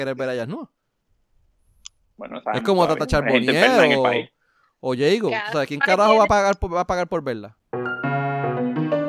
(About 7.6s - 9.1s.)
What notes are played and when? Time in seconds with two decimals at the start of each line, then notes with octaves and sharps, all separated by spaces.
7.73 B2
7.86 F6
8.03 C#3
8.43 B2
8.57 B3
8.76 D#3
8.92 D4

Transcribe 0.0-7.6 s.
querer ver a ella ¿no? Bueno, es como Tata Charbonnier o, o Jago. O sea, ¿quién carajo va a pagar por, va a pagar por verla?